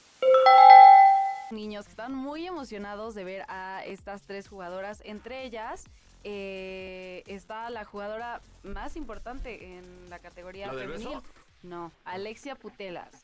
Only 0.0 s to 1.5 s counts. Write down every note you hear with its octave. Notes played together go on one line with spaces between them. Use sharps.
C5
E6
G5
G#5
G5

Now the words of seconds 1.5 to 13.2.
niños que estaban muy emocionados de ver a estas tres jugadoras, entre ellas eh, está la jugadora más importante en la categoría femenil. No, Alexia Putelas,